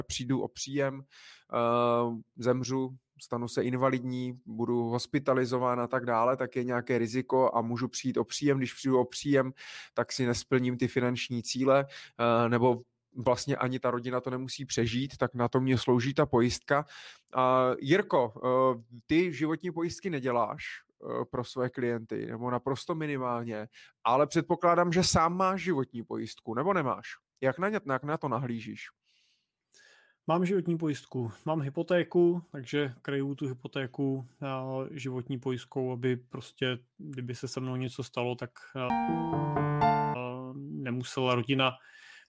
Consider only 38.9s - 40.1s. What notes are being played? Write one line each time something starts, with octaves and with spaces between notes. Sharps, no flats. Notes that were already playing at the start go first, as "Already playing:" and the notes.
Already playing: A#3 G5 A#5
E3
D3
D3
A3 F5 A5